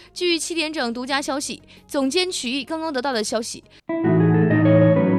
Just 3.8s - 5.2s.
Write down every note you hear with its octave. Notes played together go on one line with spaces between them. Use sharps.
E4
A2 E3 A3 D#4 F#4
G#4
A4
A2 E3 A3 D#4 D#5
C#5
C#5
A2 F#3 C#4 B4